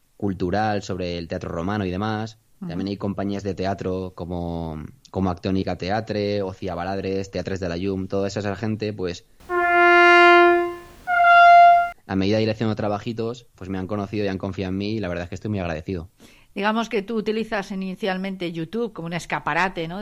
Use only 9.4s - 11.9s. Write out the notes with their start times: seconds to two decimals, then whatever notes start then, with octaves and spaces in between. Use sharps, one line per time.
9.52 F4
11.09 F5